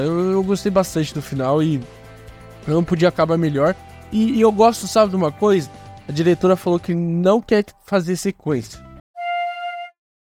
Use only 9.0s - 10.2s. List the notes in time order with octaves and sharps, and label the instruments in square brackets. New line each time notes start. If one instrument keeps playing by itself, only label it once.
[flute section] F5